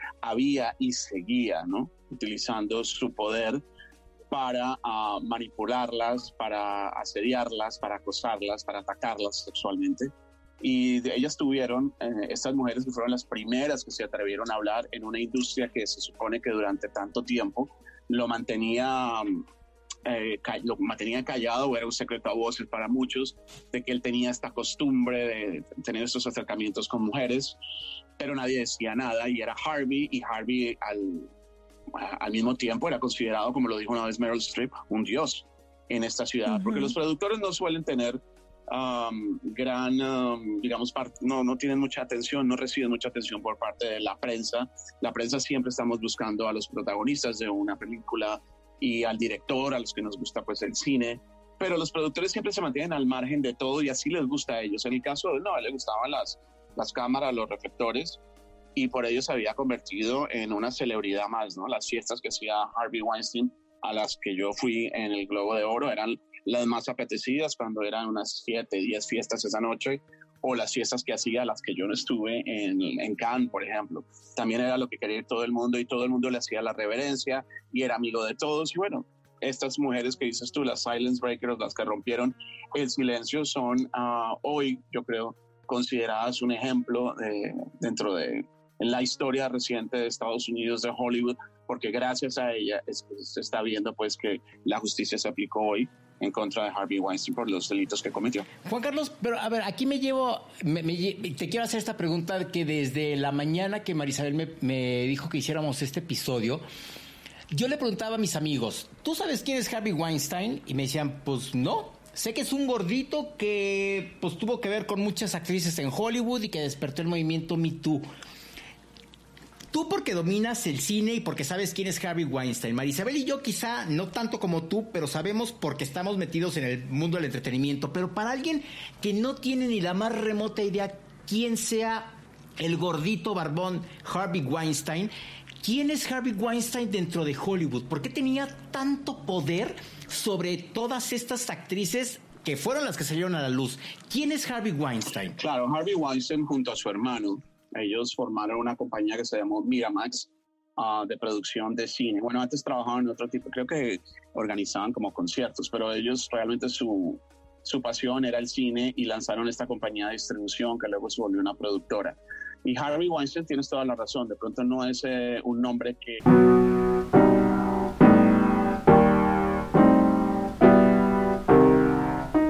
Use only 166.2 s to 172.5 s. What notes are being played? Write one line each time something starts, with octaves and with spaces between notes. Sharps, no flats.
B2 F#3 B3
C2 B2 G3 D#4
A2 G3 B3 D#4
D#2 D#3 G3
A2 G3 C4 D#4
B2 G3 B3 E4
C2 C3 D#3
D#4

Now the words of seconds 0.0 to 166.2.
había y seguía, ¿no? Utilizando su poder para uh, manipularlas, para asediarlas, para acosarlas, para atacarlas sexualmente. Y de ellas tuvieron, eh, estas mujeres que fueron las primeras que se atrevieron a hablar en una industria que se supone que durante tanto tiempo lo mantenía eh, lo mantenía callado o era un secreto a voces para muchos de que él tenía esta costumbre de tener estos acercamientos con mujeres, pero nadie decía nada y era Harvey y Harvey al, al mismo tiempo era considerado, como lo dijo una vez Meryl Streep, un dios en esta ciudad, porque los productores no suelen tener um, gran, um, digamos, no, no tienen mucha atención, no reciben mucha atención por parte de la prensa. La prensa siempre estamos buscando a los protagonistas de una película y al director, a los que nos gusta pues el cine, pero los productores siempre se mantienen al margen de todo y así les gusta a ellos. En el caso de no, a él le gustaban las, las cámaras, los reflectores y por ello se había convertido en una celebridad más, ¿no? Las fiestas que hacía Harvey Weinstein a las que yo fui en el Globo de Oro eran las más apetecidas cuando eran unas 7, 10 fiestas esa noche o las fiestas que hacía, las que yo no estuve en, en Cannes, por ejemplo. También era lo que quería todo el mundo y todo el mundo le hacía la reverencia y era amigo de todos. Y bueno, estas mujeres que dices tú, las silence breakers, las que rompieron el silencio, son ah, hoy, yo creo, consideradas un ejemplo dentro de la historia reciente de Estados Unidos, de Hollywood, porque gracias a ella se está viendo pues que la justicia se aplicó hoy en contra de Harvey Weinstein por los delitos que cometió. Juan Carlos, pero a ver, aquí me llevo, te quiero hacer esta pregunta que desde la mañana que Marisabel me, me dijo que hiciéramos este episodio, yo le preguntaba a mis amigos, ¿tú sabes quién es Harvey Weinstein? Y me decían, pues no, Sé que es un gordito que pues tuvo que ver con muchas actrices en Hollywood y que despertó el movimiento Me Too. Tú porque dominas el cine y porque sabes quién es Harvey Weinstein. Marisabel y yo quizá no tanto como tú, pero sabemos porque estamos metidos en el mundo del entretenimiento. Pero para alguien que no tiene ni la más remota idea quién sea el gordito barbón Harvey Weinstein, ¿quién es Harvey Weinstein dentro de Hollywood? ¿Por qué tenía tanto poder sobre todas estas actrices que fueron las que salieron a la luz? ¿Quién es Harvey Weinstein? Claro, Harvey Weinstein junto a su hermano ellos formaron una compañía que se llamó Miramax uh, de producción de cine. Bueno, antes trabajaban en otro tipo, creo que organizaban como conciertos, pero ellos realmente su, su pasión era el cine y lanzaron esta compañía de distribución que luego se volvió una productora. Y Harvey Weinstein tienes toda la razón, de pronto no es eh, un nombre que